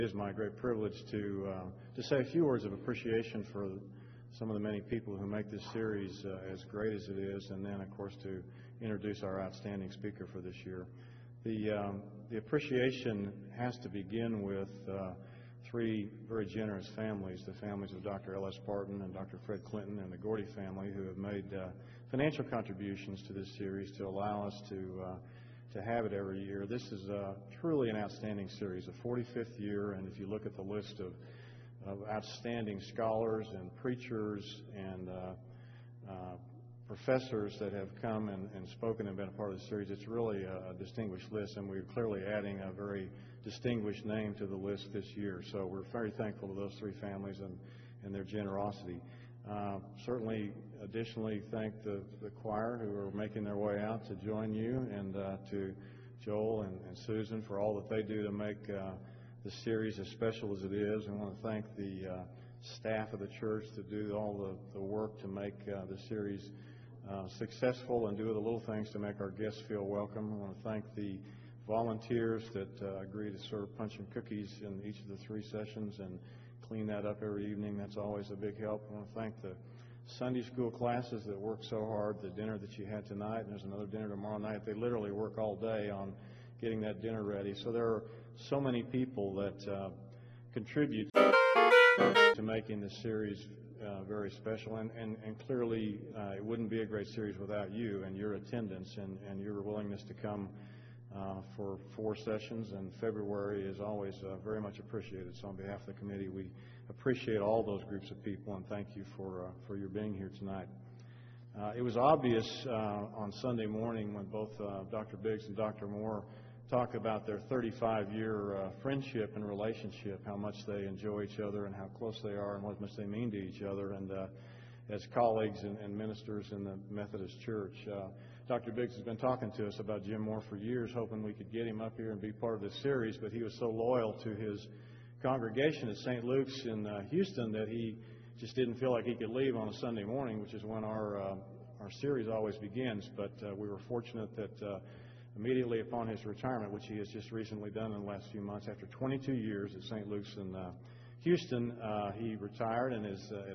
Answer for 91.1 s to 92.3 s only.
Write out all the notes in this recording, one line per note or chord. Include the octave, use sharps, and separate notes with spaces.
G3 G#3 B3 C4 D#4
A#4 C5
A#3 F4 F#4 G#4 A4
A#4 B4
A#2 C#3 E3 G3 B3
G#3 A4 A#4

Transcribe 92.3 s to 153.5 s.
to making this series uh, very special. And, and, and clearly, uh, it wouldn't be a great series without you and your attendance and, and your willingness to come uh, for four sessions. And February is always uh, very much appreciated. So, on behalf of the committee, we appreciate all those groups of people and thank you for, uh, for your being here tonight. Uh, it was obvious on Sunday morning when both Dr. Biggs and Dr. Moore talk about their 35 year uh, friendship and relationship, how much they enjoy each other and how close they are and what much they mean to each other. And uh, as colleagues and, and, ministers in the Methodist Church, uh, Dr. Biggs has been talking to us about Jim Moore for years, hoping we could get him up here and be part of this series, but he was so loyal to his congregation at St. Luke's in uh, Houston that he just didn't feel like he could leave on a Sunday morning, which is when our uh, our series always begins. But uh, we were fortunate that immediately upon his retirement, which he has just recently done in the last few months. After 22 years at St. Luke's in uh, Houston, uh, he retired and is uh,